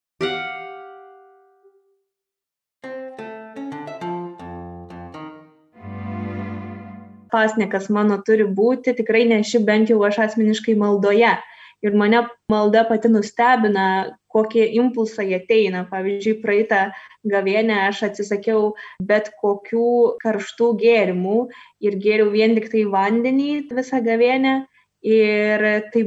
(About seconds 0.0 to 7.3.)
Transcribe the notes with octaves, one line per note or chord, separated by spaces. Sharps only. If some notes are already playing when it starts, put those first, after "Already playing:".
G4 F5 F#5
C4
A3
C#4
D3
E5
F3
F2
F2
D#3
G2 G3 A3 B3 F4